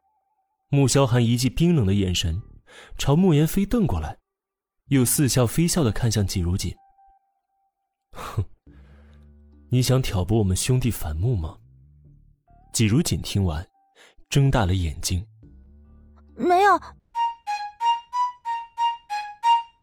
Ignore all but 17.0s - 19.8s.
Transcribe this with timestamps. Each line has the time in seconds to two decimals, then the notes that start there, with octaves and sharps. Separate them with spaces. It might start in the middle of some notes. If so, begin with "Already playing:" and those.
17.15 A#5
17.47 G#5
17.81 A#5
18.13 B5
18.45 A#5
18.78 A#5
19.10 G#5
19.43 A#5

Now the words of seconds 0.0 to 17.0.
穆萧寒一记冰冷的眼神朝穆言飞瞪过来，又似笑非笑的看向季如锦：“哼，你想挑拨我们兄弟反目吗？”季如锦听完，睁大了眼睛：“没有，